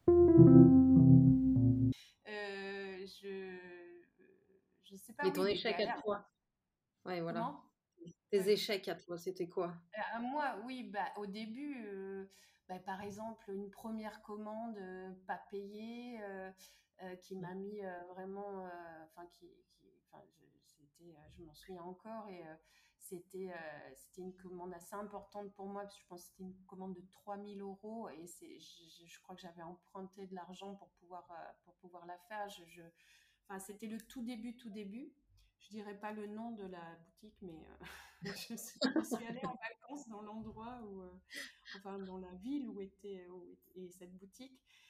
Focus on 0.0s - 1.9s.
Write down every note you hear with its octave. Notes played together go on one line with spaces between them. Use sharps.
E2 F4
E4
C3 E3
C4
F2
C3 E3
C2
A#2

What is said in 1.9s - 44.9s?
euh, je, je sais pas. Et ton échec à toi Ouais, voilà. Tes échecs à toi, c'était quoi? euh, À moi, oui, bah, au début, euh, bah, par exemple, une première commande pas payée. Euh, qui m'a mis euh, vraiment, euh, enfin qui, enfin c'était, je m'en souviens encore et c'était, c'était une commande assez importante pour moi parce que je pense que c'était une commande de 3000 euros et c'est, je, crois que j'avais emprunté de l'argent pour pouvoir, pour pouvoir la faire. Je, enfin, c'était le tout début, tout début. Je dirais pas le nom de la boutique, mais je, suis, allée en vacances dans l'endroit où, enfin, dans la ville où était, où était cette boutique.